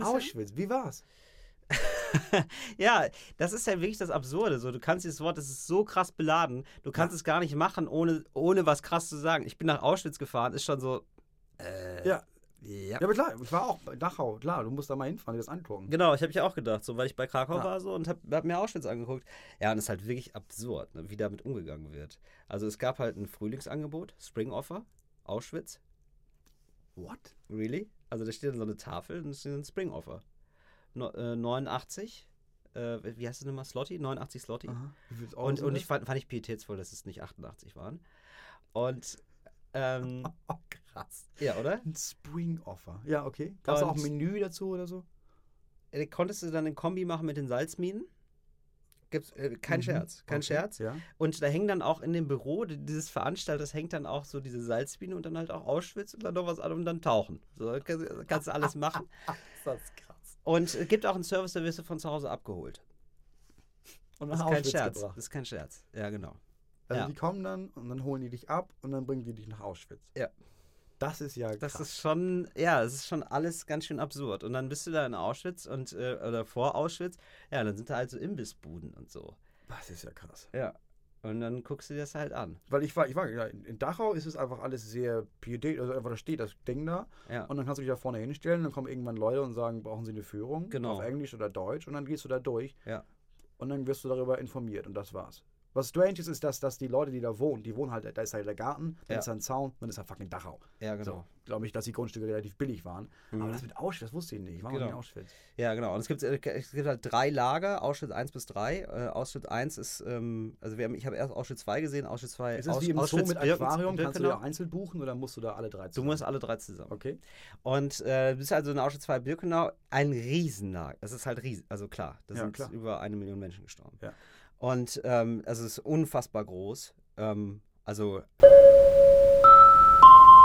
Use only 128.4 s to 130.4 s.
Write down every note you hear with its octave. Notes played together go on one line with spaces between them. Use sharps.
C#5
E6
C6